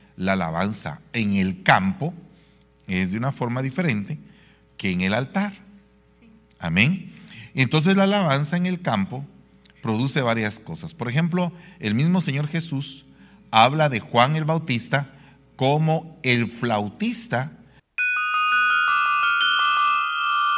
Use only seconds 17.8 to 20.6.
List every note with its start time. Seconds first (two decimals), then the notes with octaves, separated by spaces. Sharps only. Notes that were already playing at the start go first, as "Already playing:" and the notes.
17.98 F#6 D#7
18.16 D#6
18.34 D#6
18.52 F#6
18.70 F6
18.88 D6
19.06 D6
19.23 F6
19.41 F#6 G7
19.59 D6
19.77 D6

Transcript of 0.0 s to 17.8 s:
la alabanza en el campo es de una forma diferente que en el altar. Amén. entonces la alabanza en el campo produce varias cosas. Por ejemplo, el mismo Señor Jesús habla de Juan el Bautista como el flautista